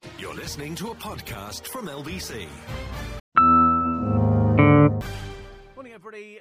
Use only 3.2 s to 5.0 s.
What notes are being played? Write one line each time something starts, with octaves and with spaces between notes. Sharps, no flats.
E2 E6
D#2 G#2
D3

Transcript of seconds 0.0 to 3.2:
You're listening to a podcast from LBC.